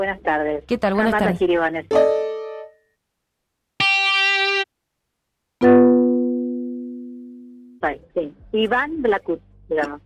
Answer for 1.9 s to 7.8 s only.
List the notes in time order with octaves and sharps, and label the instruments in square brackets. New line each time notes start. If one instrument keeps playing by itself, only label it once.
[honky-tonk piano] A4 D5 D#5
[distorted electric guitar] G4
[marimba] B3 F4 B4 F#5 A6